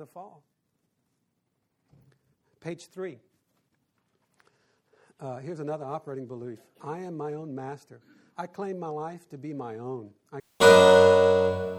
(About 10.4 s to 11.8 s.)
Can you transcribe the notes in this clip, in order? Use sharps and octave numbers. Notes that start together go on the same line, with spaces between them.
F#2 F#3 D4 A#4 B4 D#5